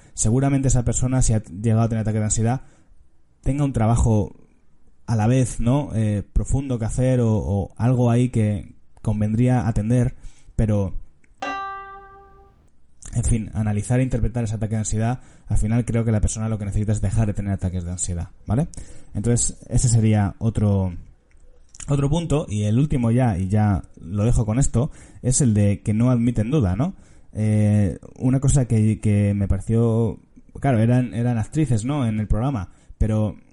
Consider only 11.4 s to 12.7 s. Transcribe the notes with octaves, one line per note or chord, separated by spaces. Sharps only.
G4